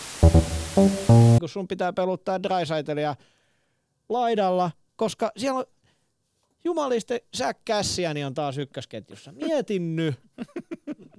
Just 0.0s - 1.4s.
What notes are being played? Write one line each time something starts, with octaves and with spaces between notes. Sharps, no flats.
E2
E2
G2
A#2